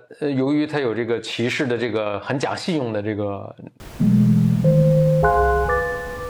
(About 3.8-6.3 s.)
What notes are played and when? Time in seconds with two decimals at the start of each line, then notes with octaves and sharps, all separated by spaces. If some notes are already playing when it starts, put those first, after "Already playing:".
4.00 B2 E3 F#3 G#3 A3
4.63 D#3 C5
5.22 C2 G#4 F5 G#5 C6 F#6
5.68 B4 D6 A6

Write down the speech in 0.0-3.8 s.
呃，由于他有这个骑士的这个很讲信用的这个，